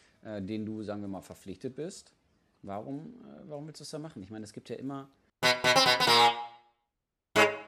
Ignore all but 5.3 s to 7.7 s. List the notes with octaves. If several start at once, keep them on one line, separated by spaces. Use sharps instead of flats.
B2 B3
B2 B3
C4
B2 B3
B3
A#2 A#3
G#2 G#3